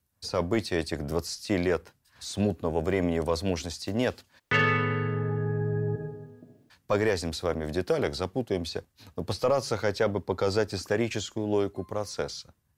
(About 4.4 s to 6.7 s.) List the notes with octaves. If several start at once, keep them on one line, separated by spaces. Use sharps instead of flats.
A2 D#3 B3 G#4 A4 C#5